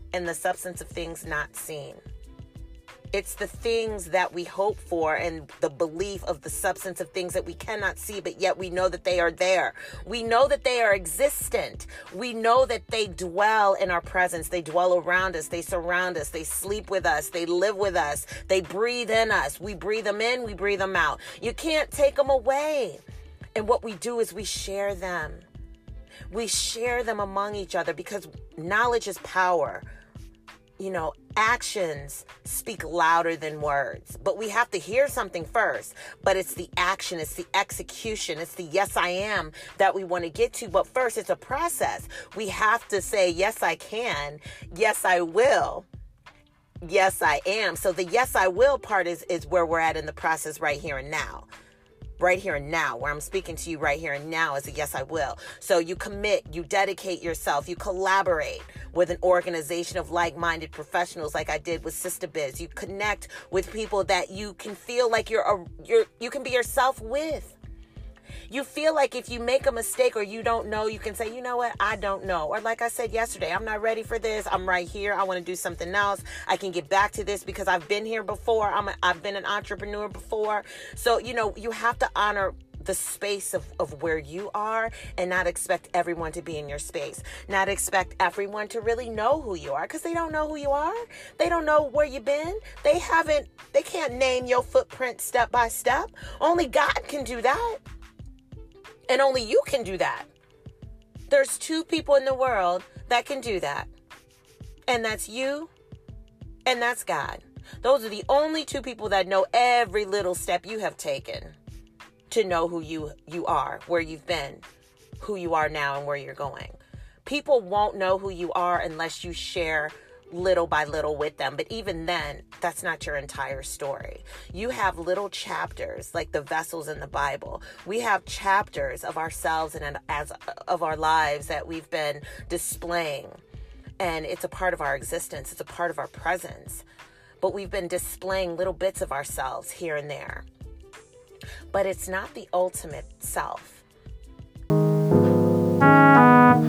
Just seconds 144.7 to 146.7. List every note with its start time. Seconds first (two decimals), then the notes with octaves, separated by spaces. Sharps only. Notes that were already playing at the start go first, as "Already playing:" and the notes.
Already playing: D#3 G#3 D#4
145.11 G#2 F3 B3
145.81 D#3 G#3 C#4 D#4
146.15 B3
146.50 D#3 A#3 D#4